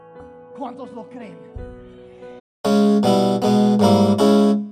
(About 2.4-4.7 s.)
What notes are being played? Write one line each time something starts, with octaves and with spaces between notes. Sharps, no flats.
C#3 G#3 C#4
B2 G3 B3 E4
B2 G#3 B3
G#2 G3 A#3 E4
C#3 G#3 C#4 E4